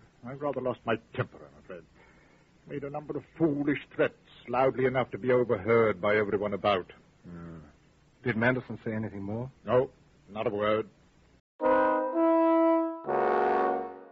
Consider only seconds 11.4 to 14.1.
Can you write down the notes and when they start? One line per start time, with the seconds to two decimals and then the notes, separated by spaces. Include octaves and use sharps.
11.61 C4 D#4 B4 C5
12.13 E4
13.07 C#2 C#3 A#3 F#4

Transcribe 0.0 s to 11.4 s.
I rather lost my temper, I'm afraid. Made a number of foolish threats, loudly enough to be overheard by everyone about. Uh, did Manderson say anything more? No, not a word.